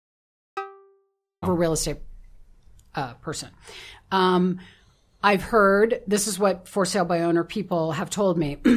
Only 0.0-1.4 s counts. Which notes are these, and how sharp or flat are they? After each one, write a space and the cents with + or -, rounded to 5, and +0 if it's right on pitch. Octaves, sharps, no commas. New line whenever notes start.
G4 +0 D#6 +40